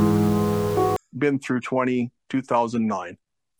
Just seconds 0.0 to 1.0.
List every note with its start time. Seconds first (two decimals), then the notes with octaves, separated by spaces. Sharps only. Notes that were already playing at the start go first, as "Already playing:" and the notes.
Already playing: G#2 E3 G#3
0.77 F#4